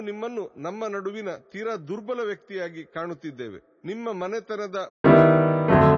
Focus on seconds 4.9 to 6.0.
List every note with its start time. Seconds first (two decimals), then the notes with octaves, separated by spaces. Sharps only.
5.04 D#3 G3 B3 E4
5.68 F2 D3 F#3 A3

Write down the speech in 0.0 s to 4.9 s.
ನಿಮ್ಮನ್ನು ನಮ್ಮ ನಡುವಿನ ತೀರಾ ದುರ್ಬಲ ವ್ಯಕ್ತಿಯಾಗಿ ಕಾಣುತ್ತಿದ್ದೇವೆ ನಿಮ್ಮ ಮನೆತನದ